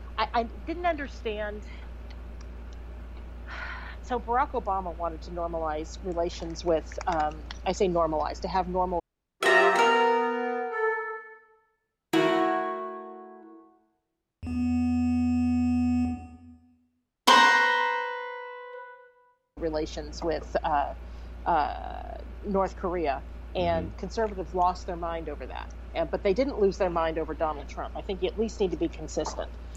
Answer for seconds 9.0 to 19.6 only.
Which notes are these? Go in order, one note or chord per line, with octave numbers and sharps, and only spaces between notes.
F#3 F4 G4 E5 A#5
B3 A#4 A#5
A4
A3 E4 F#4 A#4
E2 B3
B4 C5 A#5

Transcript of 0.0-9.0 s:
I, I didn't understand. So Barack Obama wanted to normalize relations with, um, I say normalize, to have normal